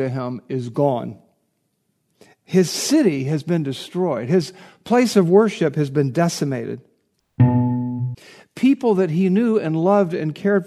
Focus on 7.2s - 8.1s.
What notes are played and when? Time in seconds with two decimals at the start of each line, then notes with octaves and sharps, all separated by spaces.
7.40 B2